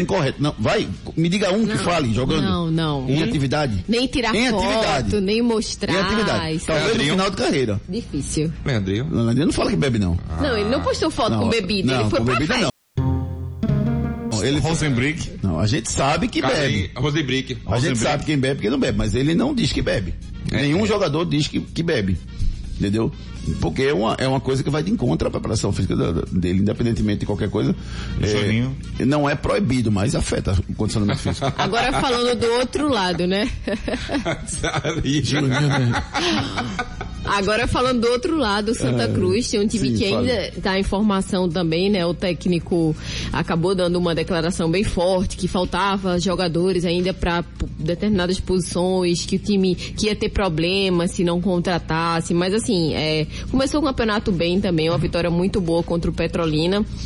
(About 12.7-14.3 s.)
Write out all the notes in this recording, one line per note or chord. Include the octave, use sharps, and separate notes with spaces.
F2 C3
A3
D2 C#3 G#3
A#3
A#3